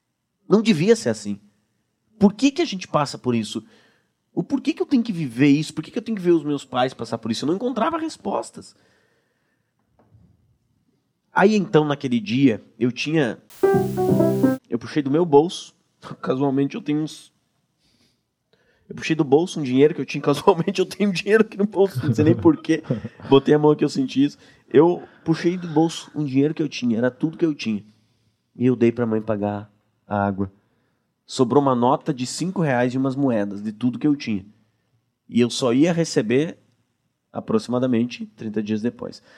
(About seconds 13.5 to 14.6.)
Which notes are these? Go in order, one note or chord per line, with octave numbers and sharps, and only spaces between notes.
G4
C2 F#4
F#4
C3 G3
E4
C4